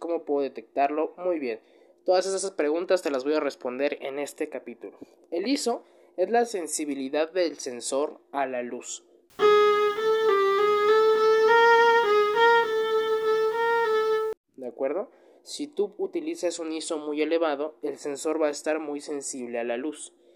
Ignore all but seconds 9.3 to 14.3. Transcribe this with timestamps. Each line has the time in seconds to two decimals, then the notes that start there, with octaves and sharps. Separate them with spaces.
9.40 G#4
9.99 A4
10.29 G4
10.59 G#4
10.89 A4
11.18 A4
11.48 A#4
12.06 G#4
12.37 A#4
12.66 A4
13.25 A4
13.55 A#4
13.85 A4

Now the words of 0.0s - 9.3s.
¿Cómo puedo detectarlo? Muy bien. Todas esas preguntas te las voy a responder en este capítulo. El ISO es la sensibilidad del sensor a la luz.